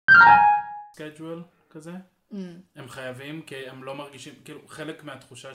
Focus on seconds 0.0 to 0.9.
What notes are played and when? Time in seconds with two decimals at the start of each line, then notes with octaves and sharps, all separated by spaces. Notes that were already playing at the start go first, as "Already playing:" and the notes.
0.08 G6
0.15 F6
0.21 A#5
0.27 G#5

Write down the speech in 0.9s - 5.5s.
schedule כזה, mm. הם חייבים כי הם לא מרגישים, כאילו חלק מהתחושה